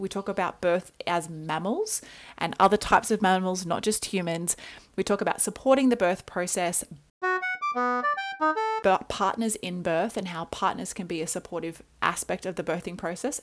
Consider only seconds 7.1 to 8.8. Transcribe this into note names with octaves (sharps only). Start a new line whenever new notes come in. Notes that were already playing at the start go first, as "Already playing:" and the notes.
F#4
F#5
D6
B3
D5
G5
D#4
A4